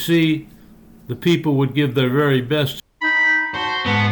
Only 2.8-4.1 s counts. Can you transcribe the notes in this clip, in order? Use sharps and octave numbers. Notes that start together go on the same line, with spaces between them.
D#4 B5
F#4 C5 A5
G#2 B3 A5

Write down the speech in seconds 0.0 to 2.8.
see, the people would give their very best